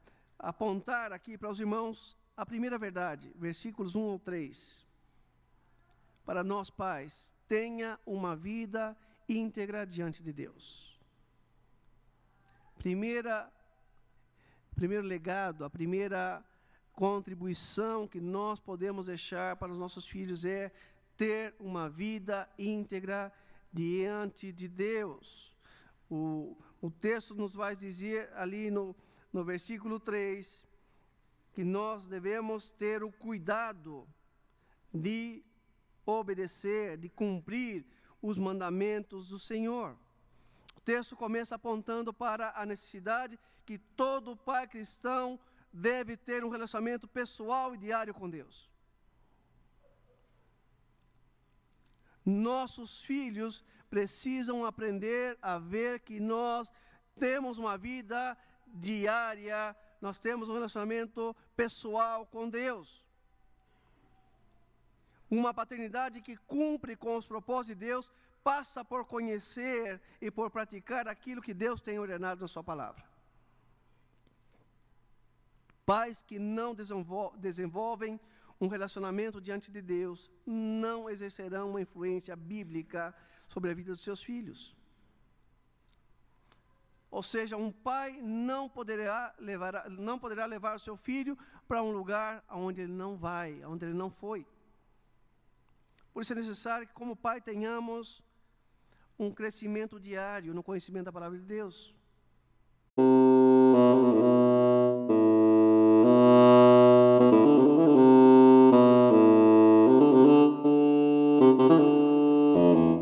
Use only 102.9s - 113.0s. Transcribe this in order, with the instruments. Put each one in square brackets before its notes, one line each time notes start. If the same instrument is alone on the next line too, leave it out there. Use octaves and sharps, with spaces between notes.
[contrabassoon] C3
B2
C3
B2
A2
B2
A2
B2
B2
A2
D3
C3
D3
E3
D3
C3
B2
A2
C3
D3
C3
D3
D3
C3
C3
E3
D3
F2
E2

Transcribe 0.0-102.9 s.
apontar aqui para os irmãos a primeira verdade, versículos 1 ou 3. Para nós, pais, tenha uma vida íntegra diante de Deus. Primeira primeiro legado, a primeira contribuição que nós podemos deixar para os nossos filhos é ter uma vida íntegra diante de Deus. O, o texto nos vai dizer ali no, no versículo 3 que nós devemos ter o cuidado de obedecer, de cumprir os mandamentos do Senhor. O texto começa apontando para a necessidade que todo pai cristão deve ter um relacionamento pessoal e diário com Deus. Nossos filhos precisam aprender a ver que nós temos uma vida diária, nós temos um relacionamento pessoal com Deus. Uma paternidade que cumpre com os propósitos de Deus passa por conhecer e por praticar aquilo que Deus tem ordenado na Sua palavra. Pais que não desenvolvem um relacionamento diante de Deus não exercerão uma influência bíblica sobre a vida dos seus filhos. Ou seja, um pai não poderá levar, não poderá levar o seu filho para um lugar onde ele não vai, onde ele não foi. Por isso é necessário que, como pai, tenhamos um crescimento diário no conhecimento da palavra de Deus.